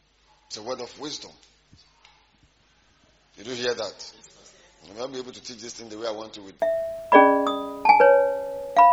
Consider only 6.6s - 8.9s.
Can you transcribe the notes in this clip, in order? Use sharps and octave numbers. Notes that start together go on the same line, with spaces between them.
E5
C#4 G#4 D5 D#5 B5
D#6
G#5 A5
B4 C#5
F5 B5